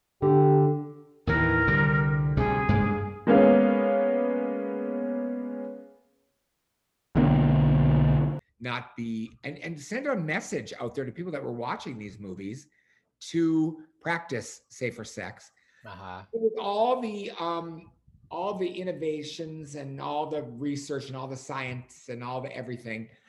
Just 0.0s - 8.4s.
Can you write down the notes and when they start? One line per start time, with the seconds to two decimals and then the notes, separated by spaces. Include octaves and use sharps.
0.22 D3 G4
1.27 D#2 A2 E3 A#4
1.67 C2 D3 G3
2.37 D2 C3 G3 G#4
2.69 G2 G#3 A#3
3.27 G#3 A#3 B3 C#4 F5
7.15 B1 D3 A#3 C4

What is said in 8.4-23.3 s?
not be and and send a message out there to people that were watching these movies to practice safer sex. Uh-huh. With all the um all the innovations and all the research and all the science and all the everything,